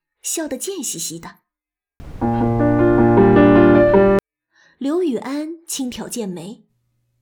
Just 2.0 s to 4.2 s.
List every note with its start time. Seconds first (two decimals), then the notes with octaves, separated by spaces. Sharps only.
2.21 A#2
2.41 A#2
2.59 D4
2.79 F4
2.98 A#2
3.17 G3
3.36 D4
3.55 F4
3.75 D5
3.94 G3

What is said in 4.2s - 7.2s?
刘雨安轻挑剑眉